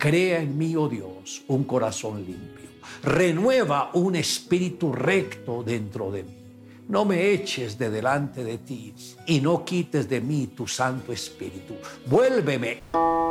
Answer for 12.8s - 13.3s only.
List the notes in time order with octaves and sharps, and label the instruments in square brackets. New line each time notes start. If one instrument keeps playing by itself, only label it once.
[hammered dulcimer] E3